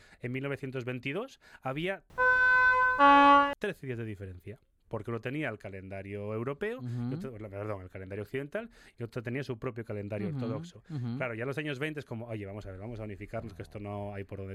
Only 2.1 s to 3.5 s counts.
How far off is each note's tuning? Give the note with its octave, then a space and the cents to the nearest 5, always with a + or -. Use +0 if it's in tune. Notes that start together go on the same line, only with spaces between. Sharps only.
B4 +45
C#4 +35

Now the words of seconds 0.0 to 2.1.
en 1922 había